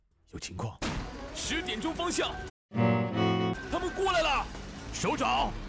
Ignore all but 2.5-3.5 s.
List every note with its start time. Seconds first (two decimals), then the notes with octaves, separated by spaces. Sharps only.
2.73 G2 A#2 F#3
3.10 F2 A2 F#4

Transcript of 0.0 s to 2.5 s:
有情况。十点钟方向，